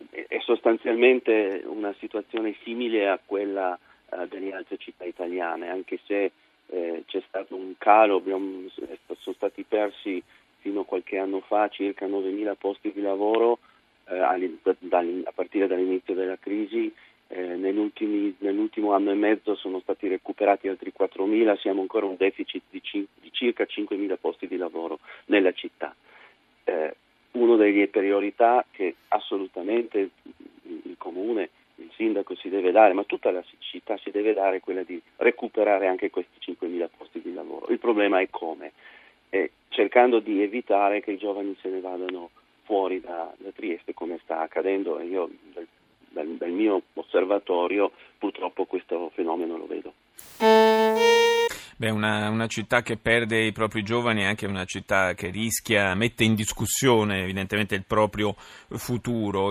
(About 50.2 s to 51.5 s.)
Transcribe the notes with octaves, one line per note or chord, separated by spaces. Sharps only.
A3
A#4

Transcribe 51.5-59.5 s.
Beh, una, una, città che perde i propri giovani è anche una città che rischia, mette in discussione evidentemente il proprio futuro.